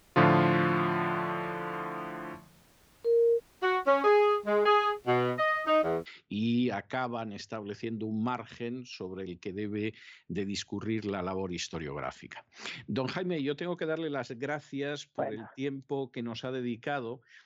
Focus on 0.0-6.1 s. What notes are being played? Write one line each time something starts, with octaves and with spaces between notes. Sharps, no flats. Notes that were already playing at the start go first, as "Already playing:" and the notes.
A2 D3 F3 F4
A#4
F#4
C#4
G#4
G#3
G#4
B2
D#5
D#4
E2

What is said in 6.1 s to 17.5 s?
y acaban estableciendo un margen sobre el que debe de discurrir la labor historiográfica. Don Jaime, yo tengo que darle las gracias por el tiempo que nos ha dedicado